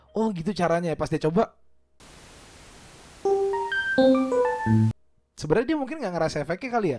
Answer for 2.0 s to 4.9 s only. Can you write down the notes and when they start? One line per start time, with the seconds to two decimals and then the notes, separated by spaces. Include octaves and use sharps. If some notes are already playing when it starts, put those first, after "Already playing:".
3.25 G4
3.53 A#5
3.72 G6
3.98 C4
4.15 D6
4.32 B4
4.45 A5
4.66 A2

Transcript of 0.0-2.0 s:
oh gitu caranya. Pas dia coba